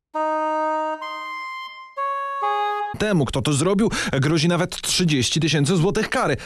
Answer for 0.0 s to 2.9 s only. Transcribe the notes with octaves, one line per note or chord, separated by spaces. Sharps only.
D#4
C6
C#5
G#4